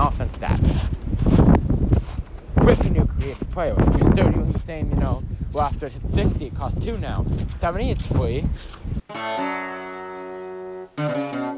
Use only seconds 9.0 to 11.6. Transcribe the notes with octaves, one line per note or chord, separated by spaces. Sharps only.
G#3
A2 A3
F#2 F#3
D3
B2
C#3
B2